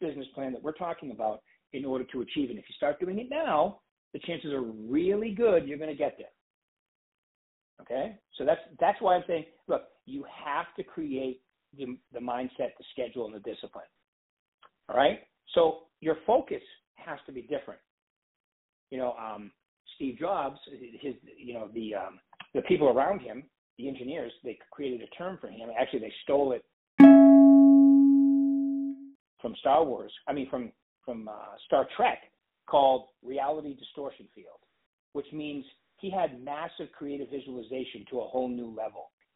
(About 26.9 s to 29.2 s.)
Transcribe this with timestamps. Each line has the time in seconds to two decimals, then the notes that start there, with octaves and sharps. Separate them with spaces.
27.00 C#4 E5